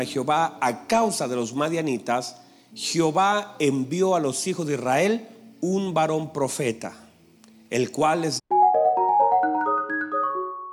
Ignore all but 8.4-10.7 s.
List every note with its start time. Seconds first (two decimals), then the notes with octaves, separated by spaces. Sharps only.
8.51 F#4 G#5
8.62 F#5
8.74 A#4 C#5 D#5
8.85 F#5
8.97 F#4 A#5
9.09 G#5
9.20 A#4 C#5 A#5
9.32 F#5
9.43 D#4 F#6
9.55 A#5
9.61 F#6
9.66 G#4 C#5 D#6
9.78 F#6
9.89 D#4 G#6
10.01 F#6
10.12 G#4 C#5 D#6
10.23 C#6
10.35 F#4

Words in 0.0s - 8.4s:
Jehová a causa de los madianitas, Jehová envió a los hijos de Israel un varón profeta, el cual les